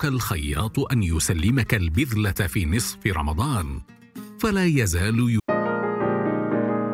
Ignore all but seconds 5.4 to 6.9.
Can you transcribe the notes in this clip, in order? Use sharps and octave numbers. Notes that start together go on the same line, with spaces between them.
A#2 F3 G#3 D#5
A#4
G#4
A#2 F3 G#3 G4
D#4
A#2 G#3 D#4
G#4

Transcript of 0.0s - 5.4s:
الخياط أن يسلمك البذلة في نصف رمضان فلا يزال